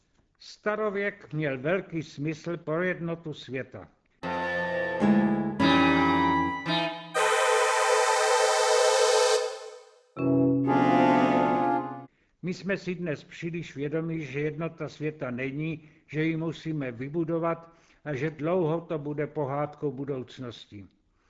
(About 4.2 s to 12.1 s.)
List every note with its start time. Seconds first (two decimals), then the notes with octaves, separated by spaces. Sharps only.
4.23 F2 G#2 E3 C4
4.55 B2 E3 F3
5.00 D2 G#3 E4
5.60 F2 A#2 E3 G3 C#4 D#4 B5
6.66 E3 D#4
7.14 A4 B4 C5 D#5 G5
10.17 F#2 C3 E3 C#4
10.67 D2 F3 B3 C4 D4 F4 G#4